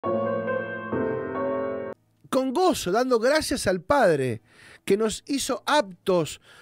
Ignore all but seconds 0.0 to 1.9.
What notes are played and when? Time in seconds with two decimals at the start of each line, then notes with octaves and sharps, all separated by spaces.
0.04 A2 F3 A#3 C#5
0.26 C5
0.47 C5
0.92 C3 D#3 A3 C4
1.35 C#5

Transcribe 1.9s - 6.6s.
con gozo, dando gracias al Padre, que nos hizo aptos